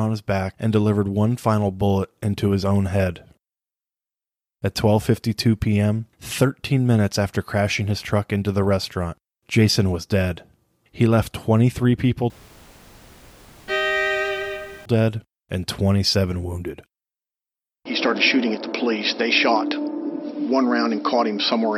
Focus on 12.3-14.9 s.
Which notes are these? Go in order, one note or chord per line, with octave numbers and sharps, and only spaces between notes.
G4 D#5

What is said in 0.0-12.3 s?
on his back, and delivered one final bullet into his own head. At 12:52 p.m., 13 minutes after crashing his truck into the restaurant, Jason was dead. He left 23 people